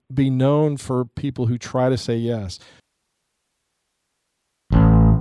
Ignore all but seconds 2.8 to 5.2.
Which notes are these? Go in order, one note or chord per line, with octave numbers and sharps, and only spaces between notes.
A1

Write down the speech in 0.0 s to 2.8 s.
be known for people who try to say yes